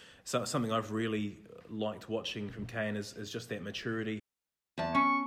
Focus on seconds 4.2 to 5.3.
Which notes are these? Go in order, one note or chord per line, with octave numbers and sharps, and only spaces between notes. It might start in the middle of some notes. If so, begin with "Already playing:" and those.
E2 A5
C#4 C#6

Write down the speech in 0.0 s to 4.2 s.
so, something I've really liked watching from Kane is, is just that maturity.